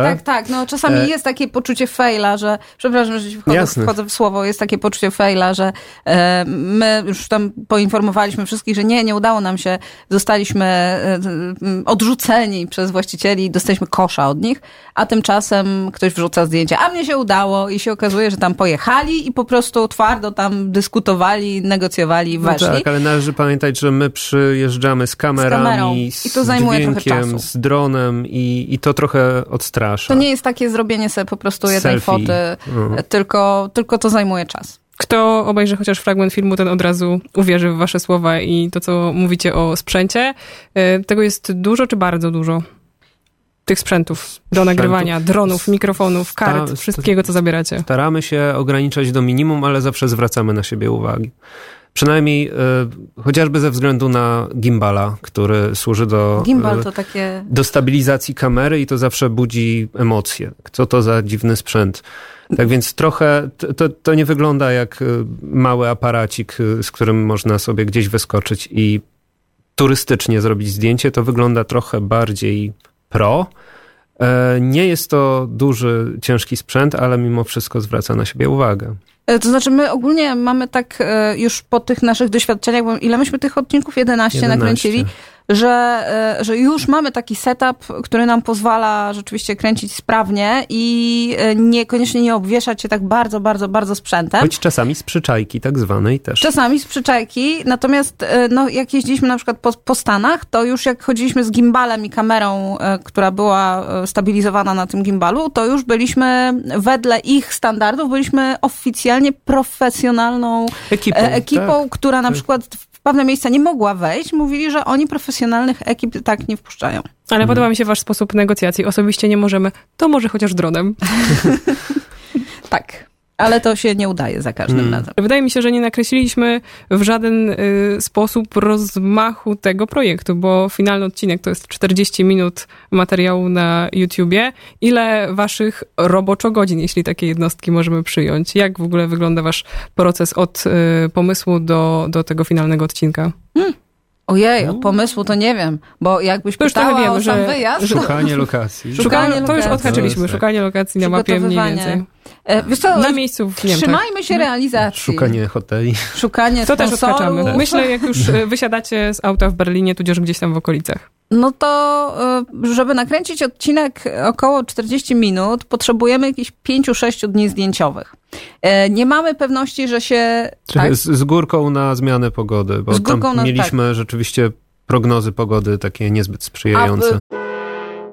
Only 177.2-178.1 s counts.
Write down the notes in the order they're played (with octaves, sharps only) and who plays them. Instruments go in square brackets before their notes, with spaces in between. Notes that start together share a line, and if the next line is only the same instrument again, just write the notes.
[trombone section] B2 F3 [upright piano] G#3 [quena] B4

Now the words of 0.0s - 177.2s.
tak, tak. No, czasami e... jest takie poczucie faila, że, przepraszam, że wchodzę, wchodzę w słowo, jest takie poczucie faila, że e, my już tam poinformowaliśmy wszystkich, że nie, nie udało nam się, zostaliśmy e, odrzuceni przez właścicieli, dostaliśmy kosza od nich, a tymczasem ktoś wrzuca zdjęcia, a mnie się udało i się okazuje, że tam pojechali i po prostu twardo tam dyskutowali, negocjowali, no weszli. No tak, ale należy pamiętać, że my przyjeżdżamy z kamerami, z, I to zajmuje dźwiękiem, z dronem i, i to trochę odstrasza. To nie jest takie zrobienie sobie po prostu jednej Selfie. foty, mhm. tylko, tylko to zajmuje czas. Kto obejrzy chociaż fragment filmu, ten od razu uwierzy w wasze słowa i to, co mówicie o sprzęcie. E, tego jest dużo czy bardzo dużo? Tych sprzętów do sprzętów. nagrywania, dronów, mikrofonów, kart, wszystkiego, co zabieracie. Staramy się ograniczać do minimum, ale zawsze zwracamy na siebie uwagi. Przynajmniej y, chociażby ze względu na gimbala, który służy do, Gimbal to takie... do stabilizacji kamery i to zawsze budzi emocje. Co to za dziwny sprzęt? Tak więc trochę to, to nie wygląda jak y, mały aparacik, z którym można sobie gdzieś wyskoczyć i turystycznie zrobić zdjęcie. To wygląda trochę bardziej pro. E, nie jest to duży, ciężki sprzęt, ale mimo wszystko zwraca na siebie uwagę. E, to znaczy, my ogólnie mamy tak e, już po tych naszych doświadczeniach, bo ile myśmy tych odcinków? 11, 11. nakręcili że, e, że już mamy taki setup, który nam pozwala rzeczywiście kręcić sprawnie i e, niekoniecznie nie obwieszać się tak bardzo, bardzo, bardzo sprzętem. Choć czasami z przyczajki tak zwanej też. Czasami z przyczajki, natomiast e, no, jak jeździliśmy na przykład po, po Stanach, to już jak chodziliśmy z gimbalem i kamerą, która była stabilizowana na tym gimbalu, to już byliśmy wedle ich standardów, byliśmy oficjalnie profesjonalną ekipą, ekipą tak. która na przykład pewne miejsca nie mogła wejść, mówili, że oni profesjonalnych ekip tak nie wpuszczają. Ale hmm. podoba mi się wasz sposób negocjacji. Osobiście nie możemy, to może chociaż dronem. tak. Ale to się nie udaje za każdym Hmm. razem. Wydaje mi się, że nie nakreśliliśmy w żaden y, sposób rozmachu tego projektu, bo finalny odcinek to jest 40 minut materiału na YouTubie. Ile waszych roboczo godzin, jeśli takie jednostki możemy przyjąć? Jak w ogóle wygląda wasz proces od y, pomysłu do, do tego finalnego odcinka? Ojej, od pomysłu to nie wiem, bo jakbyś To już trochę pytała wiemy, o sam że- wyjazd, Szukanie lokacji. Szukanie Szukanie, to już odhaczyliśmy, szukanie lokacji na mapie mniej więcej. E, Wiesz co, Na miejscu w Niemczech. trzymajmy się realizacji. Szukanie hoteli. Szukanie To też odhaczamy. Myślę, jak już y, wysiadacie z auta w Berlinie, tudzież gdzieś tam w okolicach. No to, y, żeby nakręcić odcinek około 40 minut, potrzebujemy jakichś 5-6 dni zdjęciowych. E, Nie mamy pewności, że się... Tak? z, z górką na zmianę pogody, bo Z górką tam na- mieliśmy rzeczywiście prognozy pogody takie niezbyt A sprzyjające. y,